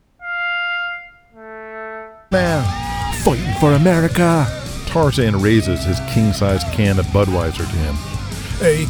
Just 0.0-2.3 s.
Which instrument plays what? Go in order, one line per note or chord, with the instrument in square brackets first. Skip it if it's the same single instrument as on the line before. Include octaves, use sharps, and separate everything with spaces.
[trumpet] F5
A3